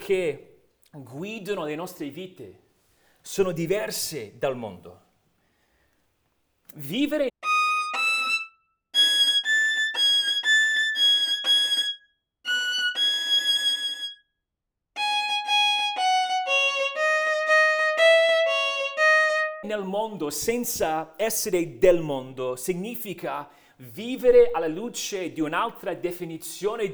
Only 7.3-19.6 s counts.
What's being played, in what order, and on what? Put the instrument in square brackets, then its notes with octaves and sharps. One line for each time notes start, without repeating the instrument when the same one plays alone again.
[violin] D#6
E6
G#6
A6
G#6
A6
G#6
G#6
F#6
G#6
G#5
G#5
F#5
C#5
D#5
D#5
E5
C#5
D#5